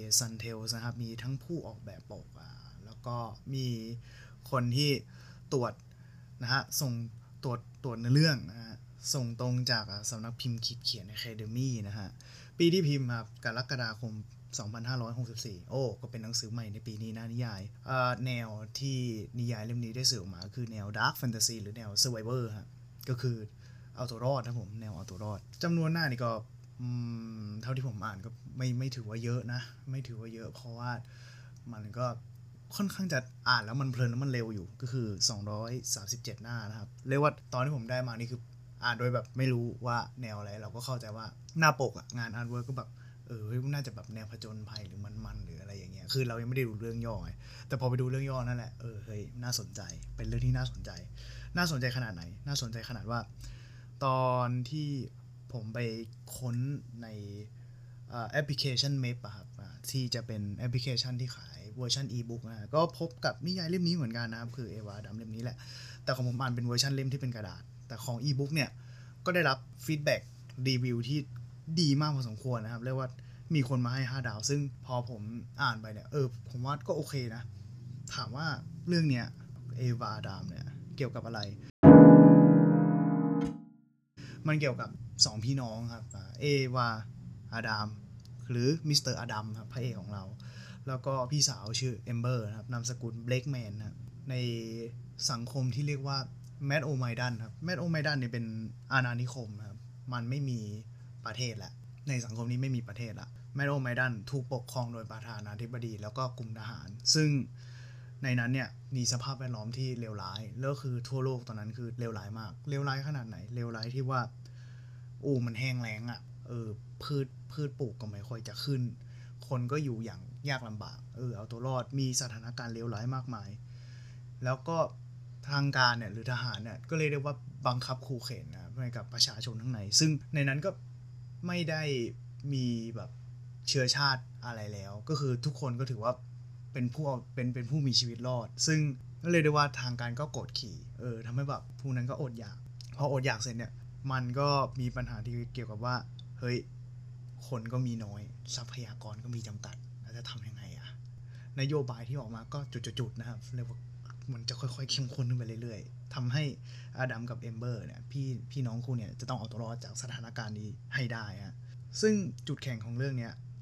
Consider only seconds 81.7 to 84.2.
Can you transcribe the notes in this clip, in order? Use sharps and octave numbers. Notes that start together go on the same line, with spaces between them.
C#3 E3 G#3 A#3 D4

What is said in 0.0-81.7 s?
ซันเทลนะครับ มีทั้งผู้ออกแบบปกแล้วก็มีคนที่ตรวจนะฮะส่งตรวจตรวจในอเรื่องนะฮะ ส่งตรงจากสำนักพิมพ์คิดเขียน Academy นะฮะ ปีที่พิมพ์ครับกรกฎาคม 2564 โอ้ ก็เป็นหนังสือใหม่ในปีนี้นะนิยาย แนวที่ นิยายเล่มนี้ได้สื่อออกมา คือแนว Dark Fantasy หรือแนว Survivor ฮะ ก็คือเอาตัวรอดนะผม แนวเอาตัวรอดจำนวนหน้านี่ก็เท่าที่ผมอ่านก็ไม่ไม่ถือว่าเยอะนะ ไม่ถือว่าเยอะ เพราะว่ามันก็ค่อนข้างจะอ่านแล้วมันเพลินแล้วมันเร็วอยู่ก็คือ 237 หน้านะครับ เรียกว่าตอนที่ผมได้มานี่คือ อ่านโดยแบบไม่รู้ว่าแนวอะไร เราก็เข้าใจว่า หน้าปกอะงาน artwork ก็แบบ เออน่าจะแบบแนวผจญภัยหรือมันๆหรืออะไรอย่างเงี้ย คือเรายังไม่ได้ดูเรื่องย่อแต่พอไปดูเรื่องย่อนั่นแหละ เออ เฮ้ย น่าสนใจเป็นเรื่องที่น่าสนใจน่าสนใจขนาดไหน น่าสนใจขนาดว่าตอนที่ผมไปค้นใน แอปพลิเคชัน meb อะครับ ที่จะเป็นแอปพลิเคชันที่ขาย เวอร์ชันอีบุ๊กนะก็พบกับนิยายเล่มนี้เหมือนกันนะครับ คือเอวาอาดามเล่มนี้แหละแต่ของผมอ่านเป็นเวอร์ชันเล่มที่เป็นกระดาษ แต่ของอีบุ๊กเนี่ย ก็ได้รับ feedback รีวิวที่ดีมากพอสมควรนะครับ เรียกว่า มีคนมาให้ 5 ดาว ซึ่งพอผม อ่านไปเนี่ย เออ ผมว่าก็โอเคนะถามว่าเรื่องเนี้ยเอวาอาดามเนี่ยเกี่ยวกับอะไร